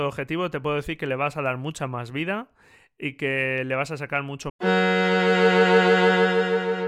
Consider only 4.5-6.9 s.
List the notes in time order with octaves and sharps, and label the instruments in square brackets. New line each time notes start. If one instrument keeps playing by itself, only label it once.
[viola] F#3 A#4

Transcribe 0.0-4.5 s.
de objetivo te puedo decir que le vas a dar mucha más vida y que le vas a sacar mucho